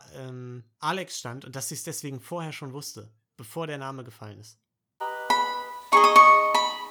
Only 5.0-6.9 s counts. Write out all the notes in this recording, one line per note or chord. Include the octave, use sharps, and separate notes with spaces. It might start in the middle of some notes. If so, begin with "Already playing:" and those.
Already playing: G4 B4 D#5 A#5
B5
D#4 G#4 D#5 C#6
D#6
C#6
B5